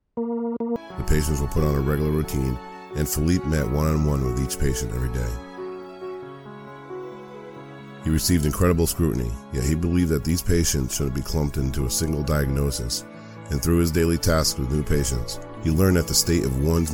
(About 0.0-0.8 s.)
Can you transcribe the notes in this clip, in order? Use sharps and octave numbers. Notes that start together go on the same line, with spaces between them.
A#3
A#3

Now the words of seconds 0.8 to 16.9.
the patients were put on a regular routine, and Philippe met one on one with each patient every day. He received incredible scrutiny, yet he believed that these patients shouldn't be clumped into a single diagnosis, and through his daily tasks with new patients, he learned that the state of one's